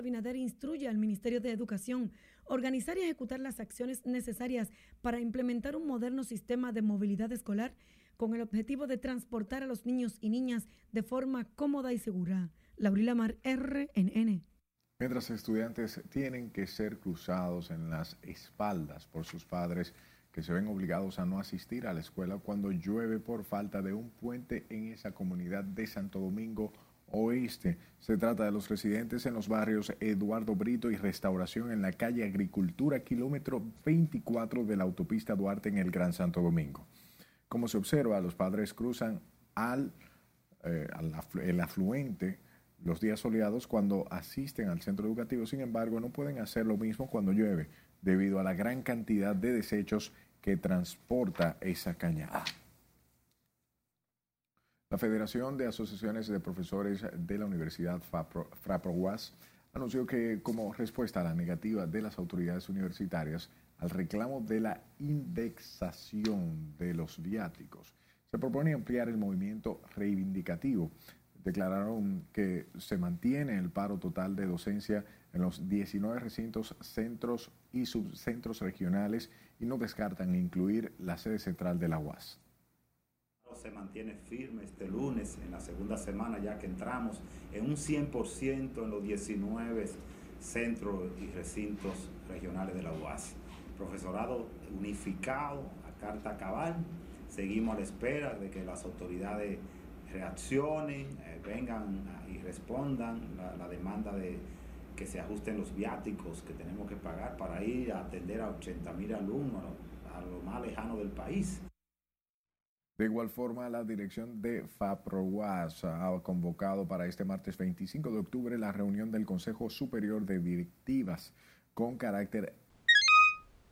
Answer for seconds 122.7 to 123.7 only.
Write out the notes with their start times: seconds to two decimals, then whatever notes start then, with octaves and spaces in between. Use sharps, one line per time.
122.88 A#6
122.95 G#6
123.01 C7
123.08 D#6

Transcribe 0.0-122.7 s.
Abinader instruye al Ministerio de Educación organizar y ejecutar las acciones necesarias para implementar un moderno sistema de movilidad escolar con el objetivo de transportar a los niños y niñas de forma cómoda y segura. Laurila Mar, RNN. Mientras estudiantes tienen que ser cruzados en las espaldas por sus padres, que se ven obligados a no asistir a la escuela cuando llueve por falta de un puente en esa comunidad de Santo Domingo Oeste. Se trata de los residentes en los barrios Eduardo Brito y Restauración en la calle Agricultura, kilómetro 24 de la autopista Duarte en el Gran Santo Domingo. Como se observa, los padres cruzan al, eh, el afluente los días soleados cuando asisten al centro educativo, sin embargo, no pueden hacer lo mismo cuando llueve debido a la gran cantidad de desechos que transporta esa cañada. La Federación de Asociaciones de Profesores de la Universidad FRAPROWAS anunció que como respuesta a la negativa de las autoridades universitarias al reclamo de la indexación de los viáticos, se propone ampliar el movimiento reivindicativo declararon que se mantiene el paro total de docencia en los 19 recintos, centros y subcentros regionales y no descartan incluir la sede central de la UAS. Se mantiene firme este lunes, en la segunda semana ya que entramos en un 100% en los 19 centros y recintos regionales de la UAS. Profesorado unificado a carta cabal. Seguimos a la espera de que las autoridades reaccionen, eh, vengan y respondan la, demanda de que se ajusten los viáticos que tenemos que pagar para ir a atender a 80 mil alumnos a lo más lejano del país. De igual forma, la dirección de FAPROWAS ha convocado para este martes 25 de octubre la reunión del Consejo Superior de Directivas con carácter